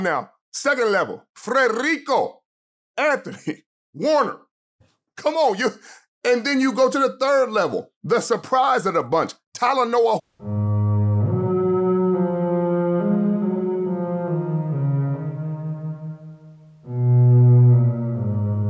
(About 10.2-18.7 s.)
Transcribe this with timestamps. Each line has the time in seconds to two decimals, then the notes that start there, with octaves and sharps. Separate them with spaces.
10.41 G#2
11.28 F#3
12.14 F3
13.00 G#3
13.42 F#3
13.85 F3
14.28 D#3
14.72 C#3
15.14 D#3
16.86 B2
17.72 A#2
18.15 G#2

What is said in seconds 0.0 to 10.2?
now. Second level, Frederico, Anthony, Warner. Come on, you. And then you go to the third level, the surprise of the bunch, Talanoa